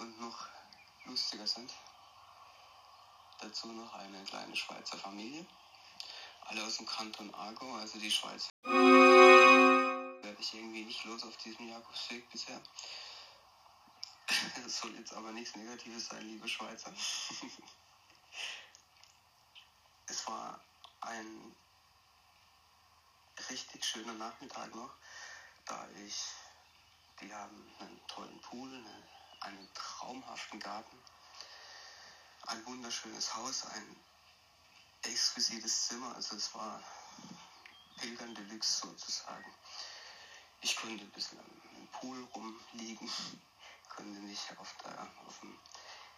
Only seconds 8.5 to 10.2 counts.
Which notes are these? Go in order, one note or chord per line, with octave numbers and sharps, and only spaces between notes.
C4 F#4 D#6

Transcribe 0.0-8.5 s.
und noch lustiger sind. Dazu noch eine kleine Schweizer Familie alle aus dem Kanton Aargau. Also die Schweiz